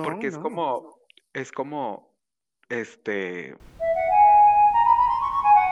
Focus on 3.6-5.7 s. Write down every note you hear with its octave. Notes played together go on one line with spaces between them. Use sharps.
E5
F#5
G#5
A#5
B5
B5
C6
C#6
C#6
G#5
F#5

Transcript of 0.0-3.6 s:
Porque es no. como, es como, este,